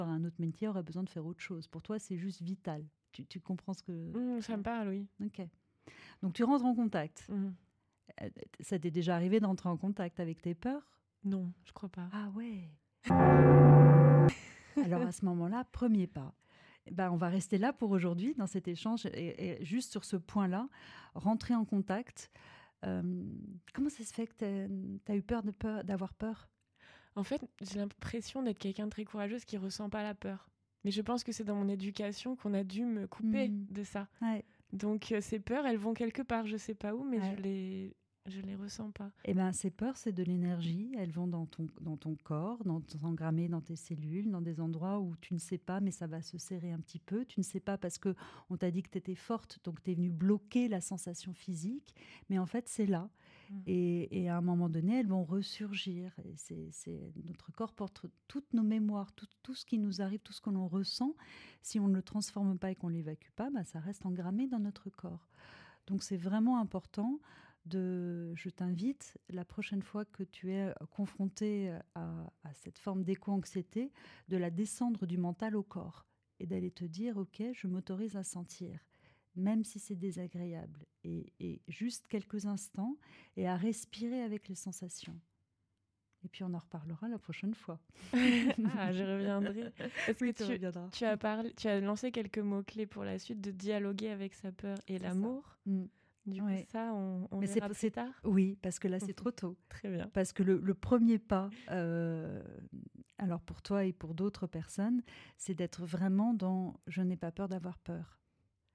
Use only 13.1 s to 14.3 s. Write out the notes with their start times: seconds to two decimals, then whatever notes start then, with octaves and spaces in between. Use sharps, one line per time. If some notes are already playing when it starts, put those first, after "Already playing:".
Already playing: F2
13.19 D2
13.34 B3
13.49 D3
13.64 B3
13.78 F3
13.93 F3